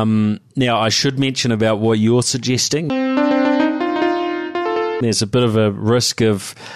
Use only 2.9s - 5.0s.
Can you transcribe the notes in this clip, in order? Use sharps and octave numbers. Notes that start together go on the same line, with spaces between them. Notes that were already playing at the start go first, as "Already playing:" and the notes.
Already playing: C4
D4
C4
D4
D#4
F4
D#4
F4
F4
A4
A4